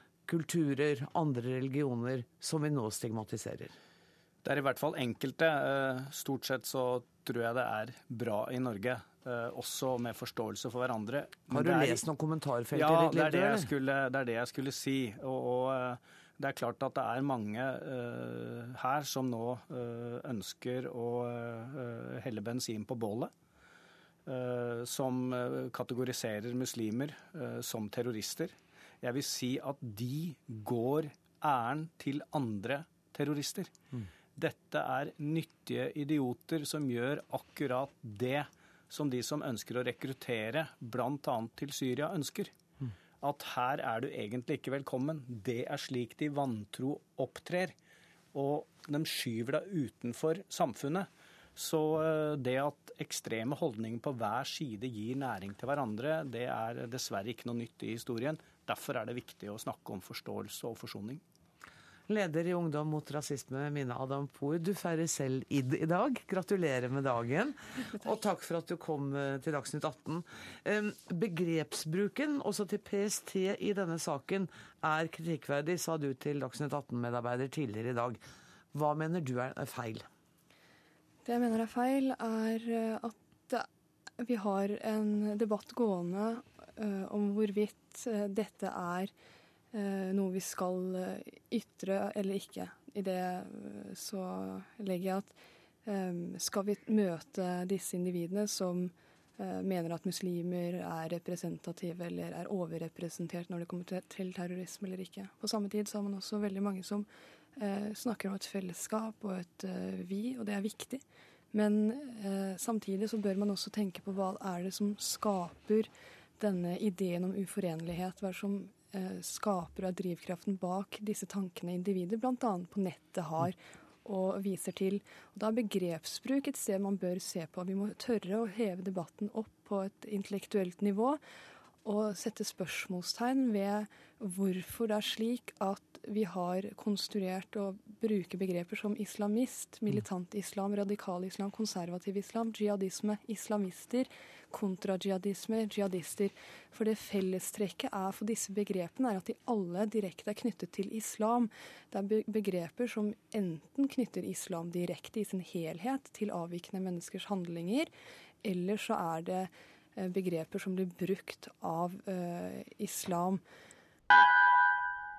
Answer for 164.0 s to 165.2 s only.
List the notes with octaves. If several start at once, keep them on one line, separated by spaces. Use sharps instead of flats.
G#5 B5 F#6 G6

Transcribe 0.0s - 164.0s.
kulturer, andre religioner, som vi nå stigmatiserer. Det er i hvert fall enkelte. Eh, stort sett så tror jeg det er bra i Norge. Eh, også med forståelse for hverandre. Har du er, lest noen kommentarfelt ja, i ditt liv? Ja, det, det, er det jeg skulle si. Og, og, eh, det er klart at det er mange uh, her som nå uh, ønsker å uh, helle bensin på bålet. som kategoriserer muslimer som terrorister. Jeg vil si at de går æren til andre terrorister. Mm. Dette er nyttige idioter som gjør akkurat det som de som ønsker å rekruttere bl.a. til Syria, ønsker. At her er du egentlig ikke velkommen. Det er slik de vantro opptrer. Og de skyver deg utenfor samfunnet. Så eh, det at ekstreme holdninger på hver side gir næring til hverandre, det er dessverre ikke noe nytt i historien. Derfor er det viktig å snakke om forståelse og forsoning. Leder i Ungdom mot rasisme, Mina Adam Poer. Du feirer selv id i dag. Gratulerer med dagen. Og takk for at du kom eh, til Dagsnytt 18. Begrepsbruken også til PST i denne saken er kritikkverdig, sa du til Dagsnytt 18-medarbeider tidligere i dag. Hva mener du er feil? Det jeg mener er feil, er eh, at vi har en debatt gående eh, om hvorvidt dette er Eh, noe vi skal eh, ytre eller ikke. I det eh, så legger jeg at skal vi møte disse individene som mener at muslimer er representative eller er overrepresentert når det kommer til terrorisme eller ikke. På samme tid så har man også veldig mange som snakker om et fellesskap og et vi, og det er viktig. Men samtidig så bør man også tenke på hva er det som skaper denne ideen om uforenlighet. Hva er det som Eh, og er drivkraften bak disse tankene individer, bl.a. på nettet, har og viser til. Og Da er begrepsbruk et sted man bør se på. Vi må tørre å heve debatten opp på et intellektuelt nivå. Å sette spørsmålstegn ved hvorfor det er slik at vi har konstruert og bruke begreper som islamist, militant islam, radikal islam, konservativ islam, jihadisme, islamister, kontrajihadisme, jihadister. For det fellestrekket er for disse begrepene er at de alle direkte er knyttet til islam. Det er begreper som enten knytter islam direkte i sin helhet til avvikende menneskers handlinger, eller så er det begreper som blir brukt av uh, islam